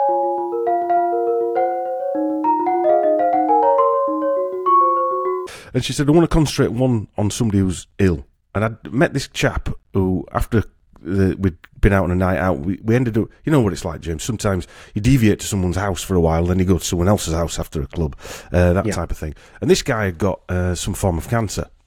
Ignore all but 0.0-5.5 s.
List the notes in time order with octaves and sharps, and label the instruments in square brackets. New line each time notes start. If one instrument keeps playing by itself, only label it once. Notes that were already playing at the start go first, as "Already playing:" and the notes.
Already playing: [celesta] C#5 G#5
F4
F4
F4
A#4
F4 F5
F4
F5
F4
A#4
A#4
F4
C5 F#5
C5
C5
C#5
D#4
D#4
F4 A#5
F4
F#5
F4
D#5
G#4 F5
D#4 D#5
C5 F5
D#4 F#5
A#4 G#5
C#5 A#5
A#4 C6
C#5
D#4
C#5
F#4
F#4
F4 C#6
C5
C5
F#4
F#4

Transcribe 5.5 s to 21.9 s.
And she said, I want to concentrate one on somebody who's ill. And I'd met this chap who, after the, we'd been out on a night out, we, we ended up, you know what it's like, James. Sometimes you deviate to someone's house for a while, then you go to someone else's house after a club, uh, that Yeah. type of thing. And this guy had got uh, some form of cancer.